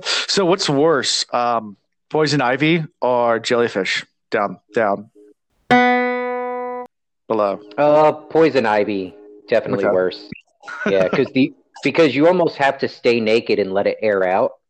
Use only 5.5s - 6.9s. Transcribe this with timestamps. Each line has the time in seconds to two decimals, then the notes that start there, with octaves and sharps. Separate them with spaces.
5.71 B3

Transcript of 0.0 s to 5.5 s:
So what's worse, um, poison ivy or jellyfish down down